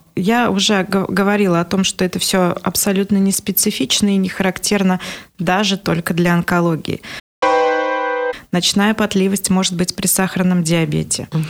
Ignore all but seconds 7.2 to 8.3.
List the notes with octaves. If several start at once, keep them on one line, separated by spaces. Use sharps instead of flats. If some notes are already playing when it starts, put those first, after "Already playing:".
D#4 B4 C5 G5 B5 C#6